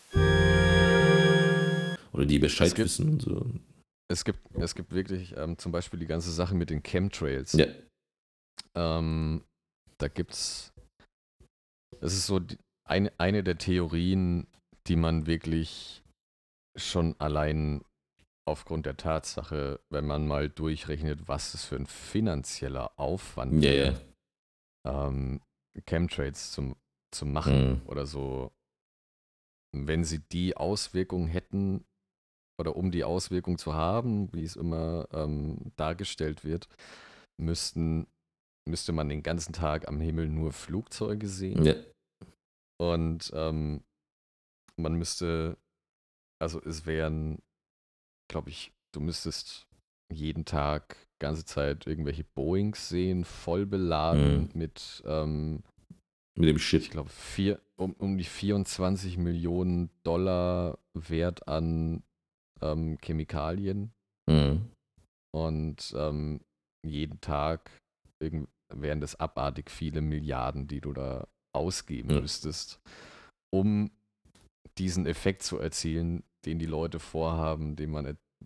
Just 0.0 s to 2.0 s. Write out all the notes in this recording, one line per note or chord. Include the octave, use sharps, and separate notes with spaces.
G#1 F2 D#3 F3 G4 A#4 G#6
D#3